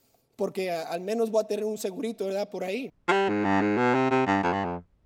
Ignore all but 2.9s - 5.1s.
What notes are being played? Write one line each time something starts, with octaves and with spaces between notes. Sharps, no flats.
F3
G3
G#2
G2
G#2
B2
C3
C3
G2
F2
G2
F2